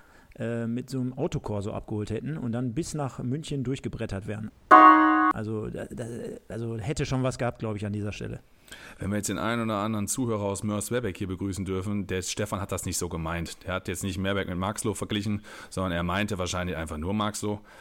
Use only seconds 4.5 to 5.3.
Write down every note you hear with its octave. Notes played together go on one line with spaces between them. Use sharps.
D#4 C#5 F#5 C6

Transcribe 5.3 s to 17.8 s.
Also, da, da, also hätte schon was gehabt, glaube ich, an dieser Stelle. Wenn wir jetzt den einen oder anderen Zuhörer aus Mörs-Werbeck hier begrüßen dürfen, der Stefan hat das nicht so gemeint. Der hat jetzt nicht Mehrberg mit Marxloh verglichen, sondern er meinte wahrscheinlich einfach nur Marxloh.